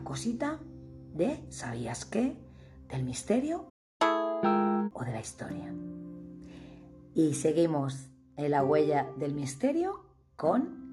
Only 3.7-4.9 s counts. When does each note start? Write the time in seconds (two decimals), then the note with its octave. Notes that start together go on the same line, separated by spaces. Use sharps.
4.01 A3 E4 G#4
4.43 G#3 F4 A#4 G5 E6